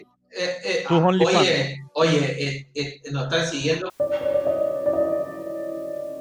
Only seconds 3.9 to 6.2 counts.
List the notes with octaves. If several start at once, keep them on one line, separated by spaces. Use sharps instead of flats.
D5
C#5
D5
D#5
D5
D#5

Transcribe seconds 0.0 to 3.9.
eh, eh, ah, oye, oye, eh, eh, nos están siguiendo